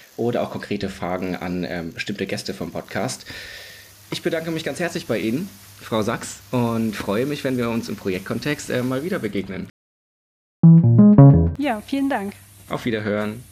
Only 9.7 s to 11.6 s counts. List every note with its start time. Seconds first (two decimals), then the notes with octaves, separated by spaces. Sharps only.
10.63 E3
10.84 A#2
10.99 G#3
11.18 C#3
11.34 E2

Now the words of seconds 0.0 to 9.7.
oder auch konkrete Fragen an ähm, bestimmte Gäste vom Podcast. Ich bedanke mich ganz herzlich bei Ihnen, Frau Sachs, und freue mich, wenn wir uns im Projektkontext äh, mal wieder begegnen.